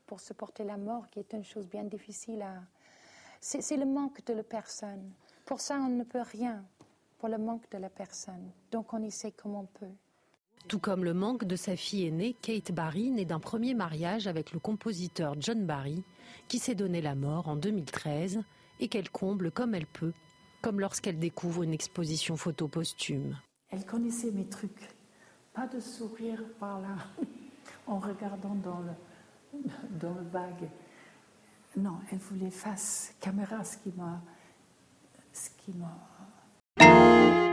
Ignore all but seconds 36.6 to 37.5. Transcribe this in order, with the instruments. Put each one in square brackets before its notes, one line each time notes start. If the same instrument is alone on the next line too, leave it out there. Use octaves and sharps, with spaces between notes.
[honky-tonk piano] F2 D#3 [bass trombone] A#3 [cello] F4 G#4 [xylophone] E5 A#5 C7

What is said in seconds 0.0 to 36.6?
pour supporter la mort, qui est une chose bien difficile à. C'est c'est le manque de la personne. Pour ça, on ne peut rien. Pour le manque de la personne. Donc, on essaie comme on peut. Tout comme le manque de sa fille aînée, Kate Barry, née d'un premier mariage avec le compositeur John Barry, qui s'est donné la mort en 2013 et qu'elle comble comme elle peut, comme lorsqu'elle découvre une exposition photo posthume. Elle connaissait mes trucs. Pas de sourire par là, en regardant dans le, dans le vague. Non, elle voulait face caméra, ce qui m'a, ce qui m'a